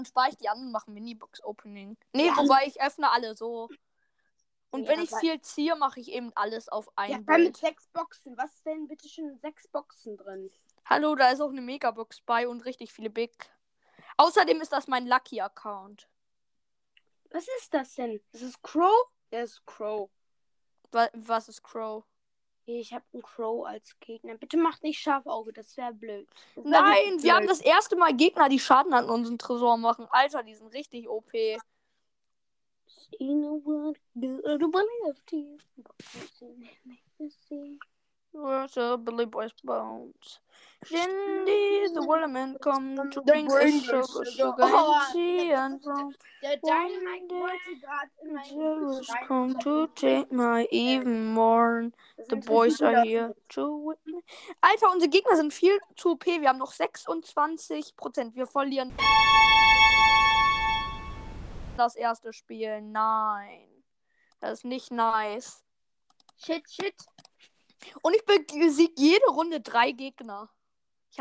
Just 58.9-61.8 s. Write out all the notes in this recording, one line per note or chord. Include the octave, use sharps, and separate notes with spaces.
A5 C#6